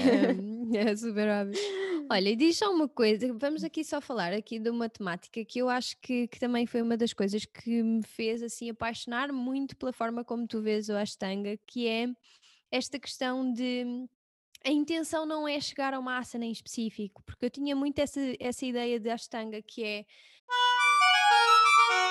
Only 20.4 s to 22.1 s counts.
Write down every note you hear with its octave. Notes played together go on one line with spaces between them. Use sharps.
B4
D6
F#5
G#5
A#4
E6
D6
A#4
F#4